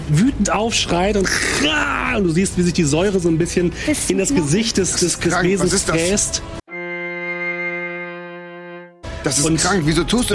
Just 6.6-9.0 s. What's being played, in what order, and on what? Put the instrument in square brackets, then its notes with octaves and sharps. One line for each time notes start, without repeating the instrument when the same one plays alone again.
[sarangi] F3 [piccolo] C7